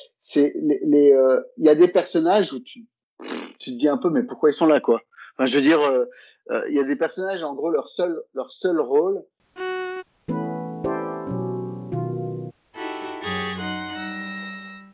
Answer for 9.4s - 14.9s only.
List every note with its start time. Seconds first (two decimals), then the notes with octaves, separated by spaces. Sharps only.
9.57 F#4
10.28 E3 A3 B3 C#4 B4
10.84 C#4 E4 G4 A4 C5 D5
11.27 B2 F#3 C#4
11.92 B2 D#3 F4
12.75 D#4 E4 F#4 G4 A4
13.22 F#2 F#3 G4 G#4 C#6 A6
13.59 D#4 F#5 C6 F#6
13.96 G3 E6 A#6